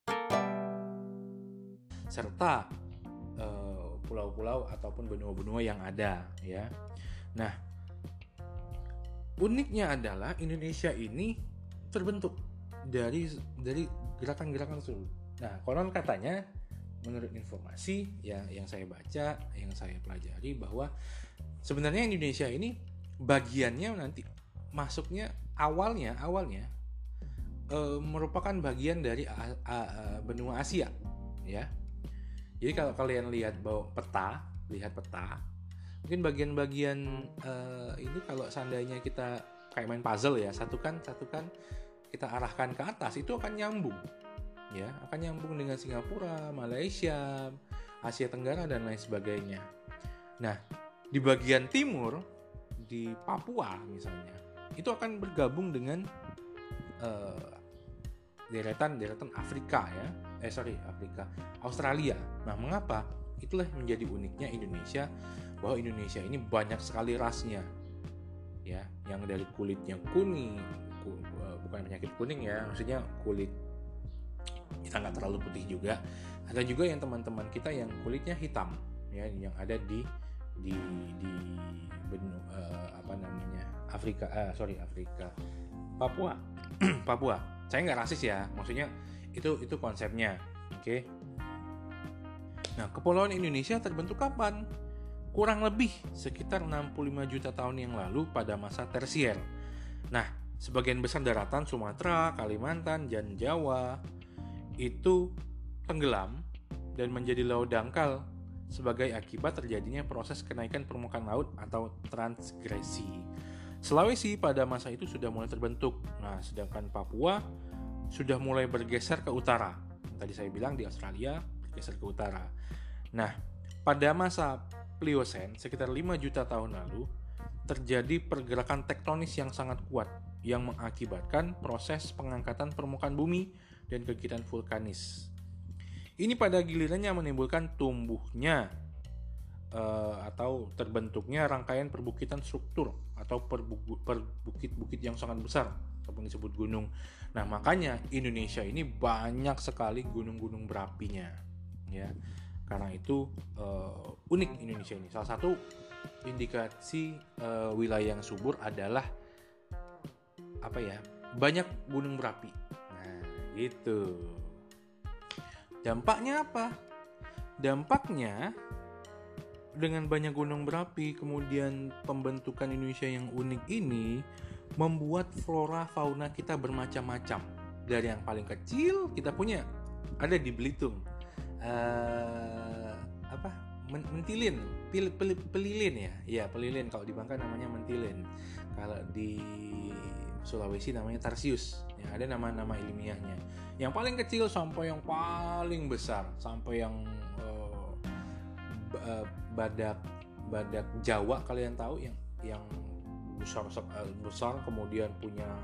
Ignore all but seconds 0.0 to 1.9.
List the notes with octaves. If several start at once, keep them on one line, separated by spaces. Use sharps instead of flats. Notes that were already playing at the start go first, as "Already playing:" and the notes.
A#3 A4 A#4
B2 G3 B3 D5 E5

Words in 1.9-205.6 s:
serta eh, pulau-pulau uh, ataupun benua-benua yang ada, ya. Nah, uniknya adalah Indonesia ini terbentuk dari dari gerakan-gerakan tersebut. Nah, konon katanya menurut informasi ya yang saya baca, yang saya pelajari bahwa sebenarnya Indonesia ini bagiannya nanti masuknya awalnya awalnya e, merupakan bagian dari a, a, a, benua Asia ya. Jadi kalau kalian lihat bahwa peta, lihat peta, mungkin bagian-bagian e, ini kalau seandainya kita kayak main puzzle ya, satukan satukan kita arahkan ke atas itu akan nyambung ya akan nyambung dengan Singapura, Malaysia, Asia Tenggara dan lain sebagainya. Nah, di bagian timur di Papua misalnya itu akan bergabung dengan uh, deretan deretan Afrika ya. Eh sorry Afrika. Australia. Nah mengapa? Itulah menjadi uniknya Indonesia bahwa Indonesia ini banyak sekali rasnya. Ya yang dari kulitnya kuning Eh, bukan penyakit kuning ya maksudnya kulit kita nggak terlalu putih juga. Ada juga yang teman-teman kita yang kulitnya hitam ya yang ada di di di benua uh, apa namanya Afrika uh, sorry Afrika. Papua. Papua. Saya nggak rasis ya maksudnya itu itu konsepnya oke? Okay? nah kepulauan Indonesia terbentuk kapan? Kurang lebih sekitar 65 juta tahun yang lalu pada masa tersier. Nah Sebagian besar daratan Sumatera, Kalimantan, dan Jawa itu tenggelam dan menjadi laut dangkal sebagai akibat terjadinya proses kenaikan permukaan laut atau transgresi. Sulawesi pada masa itu sudah mulai terbentuk. Nah, sedangkan Papua sudah mulai bergeser ke utara. Tadi saya bilang di Australia bergeser ke utara. Nah, pada masa Pliocene sekitar 5 juta tahun lalu terjadi pergerakan tektonis yang sangat kuat yang mengakibatkan proses pengangkatan permukaan bumi dan kegiatan vulkanis. Ini pada gilirannya menimbulkan tumbuhnya uh, atau terbentuknya rangkaian perbukitan struktur atau perbukit-bukit yang sangat besar ataupun disebut gunung. Nah, makanya Indonesia ini banyak sekali gunung-gunung berapinya, ya. Karena itu uh, unik Indonesia ini. Salah satu indikasi uh, wilayah yang subur adalah apa ya banyak gunung berapi nah gitu dampaknya apa? Dampaknya dengan banyak gunung berapi kemudian pembentukan Indonesia yang unik ini membuat flora fauna kita bermacam-macam. Dari yang paling kecil kita punya. Ada di Belitung. Uh, apa? Mentilin. Pil, pel, pelilin ya? Ya pelilin. Kalau di Bangka namanya mentilin. Kalau di Sulawesi namanya Tarsius. Ya ada nama-nama ilmiahnya. Yang paling kecil sampai yang paling besar sampai yang uh, badak badak Jawa kalian tahu yang yang besar eh, besar kemudian punya